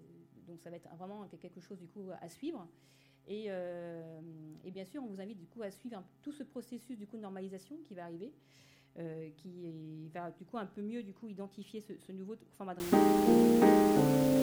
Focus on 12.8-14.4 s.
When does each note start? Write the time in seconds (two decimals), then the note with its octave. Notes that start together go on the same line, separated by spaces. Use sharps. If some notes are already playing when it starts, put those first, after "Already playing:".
Already playing: F3
12.92 G#3 D#4 G4
13.26 F3 A#3
13.62 G#3 D#4 G4
13.96 D3 C4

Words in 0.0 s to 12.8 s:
donc ça va être vraiment quelque chose du coup à suivre. Et, euh, et, bien sûr, on vous invite du coup à suivre tout ce processus du coup de normalisation qui va arriver, euh, qui va du coup un peu mieux du coup identifier ce, nouveau format de